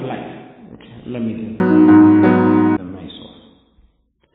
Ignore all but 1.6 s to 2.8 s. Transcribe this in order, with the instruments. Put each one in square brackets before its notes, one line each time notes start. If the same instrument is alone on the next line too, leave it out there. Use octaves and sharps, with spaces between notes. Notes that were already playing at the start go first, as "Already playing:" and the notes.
Already playing: [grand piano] G#2 F#3 B3
[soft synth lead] D#4
[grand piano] G#2 [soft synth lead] D#4
[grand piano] F#3 B3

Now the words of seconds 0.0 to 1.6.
life. Okay, let me give